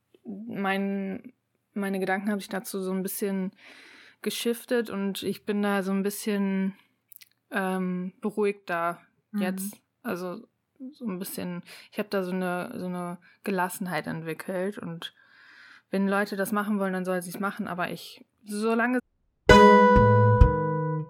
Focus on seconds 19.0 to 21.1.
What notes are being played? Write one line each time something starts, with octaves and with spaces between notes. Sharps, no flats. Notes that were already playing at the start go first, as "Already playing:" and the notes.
G3 G#3 B4
A2
D#3